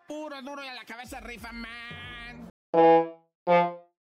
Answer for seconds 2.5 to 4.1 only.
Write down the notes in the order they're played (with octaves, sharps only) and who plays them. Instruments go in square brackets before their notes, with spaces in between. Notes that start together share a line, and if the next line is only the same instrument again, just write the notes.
[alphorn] E3
F3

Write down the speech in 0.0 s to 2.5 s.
Puro, duro y a la cabeza rifa, man.